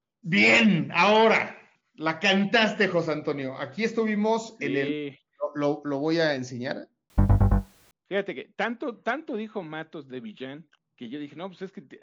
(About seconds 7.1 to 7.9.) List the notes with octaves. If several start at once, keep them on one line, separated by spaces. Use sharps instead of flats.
G1 G2
G1 G2
G1 G2
G1 G2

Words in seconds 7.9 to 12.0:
Fíjate que tanto, tanto dijo Matos de Villán que yo dije, no, pues es que